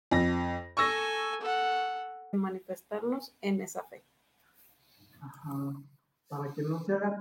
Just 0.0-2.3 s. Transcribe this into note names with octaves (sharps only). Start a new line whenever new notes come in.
F2 A#6
A4 G#5 C#6 E6 A#6
A4 F#5